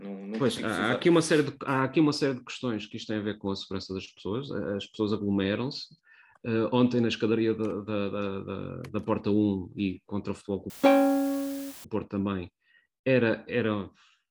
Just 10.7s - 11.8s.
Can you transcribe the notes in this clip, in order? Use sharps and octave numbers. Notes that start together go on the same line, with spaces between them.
C#4 C#5 G5